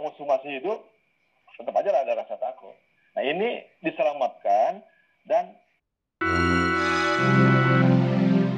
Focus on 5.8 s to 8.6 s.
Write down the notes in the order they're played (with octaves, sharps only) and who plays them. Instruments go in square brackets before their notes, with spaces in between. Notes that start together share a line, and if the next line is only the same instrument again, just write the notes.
[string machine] F2 F6 [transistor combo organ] E4 F#4
[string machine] D5 G#5 D#6
C3 F3 G3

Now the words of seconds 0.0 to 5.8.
musuh masih hidup, tetap aja ada rasa takut. Nah ini diselamatkan dan